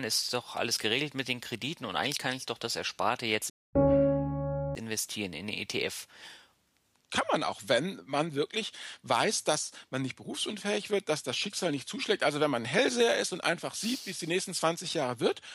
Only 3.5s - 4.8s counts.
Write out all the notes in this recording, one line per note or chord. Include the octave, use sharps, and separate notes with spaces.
D2 D3 G3 C#4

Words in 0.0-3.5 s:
Ist doch alles geregelt mit den Krediten und eigentlich kann ich doch das Ersparte jetzt